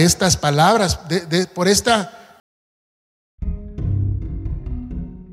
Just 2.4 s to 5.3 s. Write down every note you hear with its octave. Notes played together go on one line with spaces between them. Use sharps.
G#3
G1 C2
F#1 C#3
B2
B3
F#3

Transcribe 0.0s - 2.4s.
estas palabras, por esta